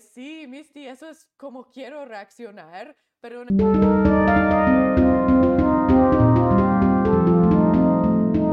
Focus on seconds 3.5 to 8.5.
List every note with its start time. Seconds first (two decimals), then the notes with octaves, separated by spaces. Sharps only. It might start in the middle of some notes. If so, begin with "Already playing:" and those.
Already playing: G3
3.59 A4
3.74 D#4
3.82 A#4
4.05 D#4 D5
4.28 F5
4.36 D#4
4.51 D#5
4.67 C4
4.97 C4 F4
5.28 C4
5.43 F4
5.59 D#4
5.89 C4 G4
6.12 D#4
6.20 A#2
6.36 F4
6.51 G3
6.58 G4
6.82 C4 G4
7.05 A4
7.13 F3
7.27 F4
7.43 A3
7.51 D#4
7.74 C4 D#4
8.04 A3
8.34 D#4